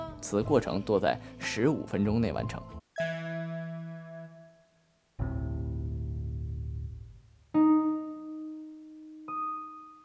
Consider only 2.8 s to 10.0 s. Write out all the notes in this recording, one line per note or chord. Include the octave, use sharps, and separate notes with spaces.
E3 E5 G#6
G1 D2 A2 C3
D#4
D#6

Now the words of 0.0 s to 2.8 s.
此过程多在十五分钟内完成。